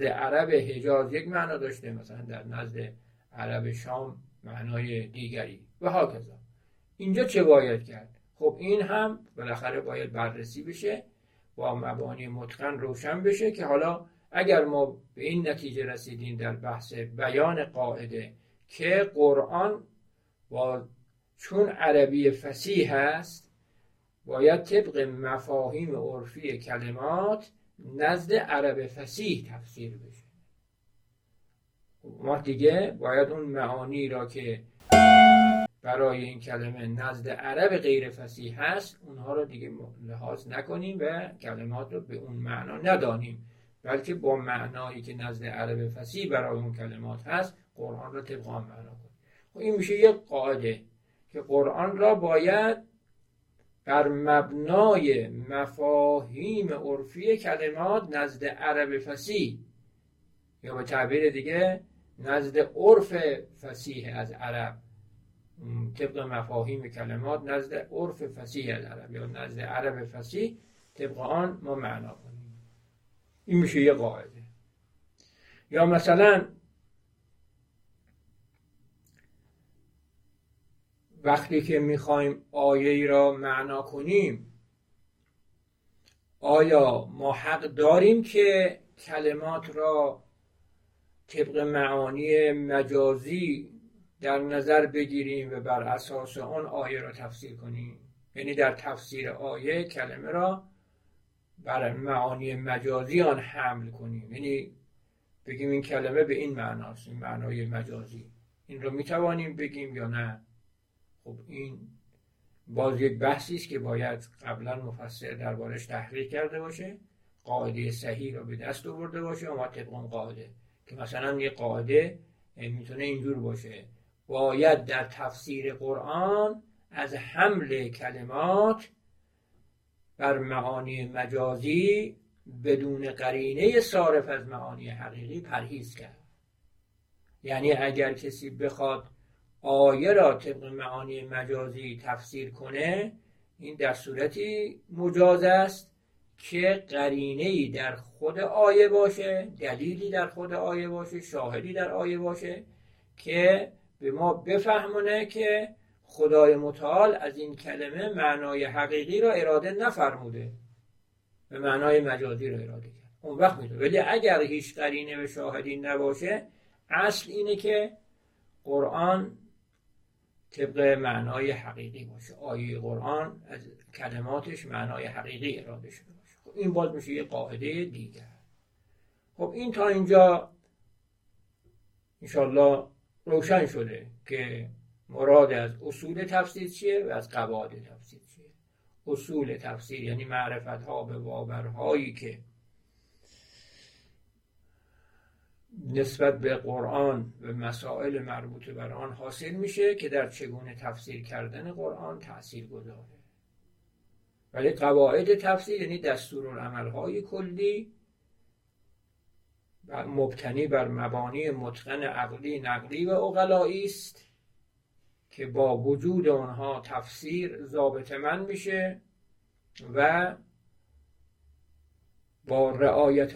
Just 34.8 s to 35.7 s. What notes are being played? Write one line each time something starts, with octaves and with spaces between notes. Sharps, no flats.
A3 F5 F#5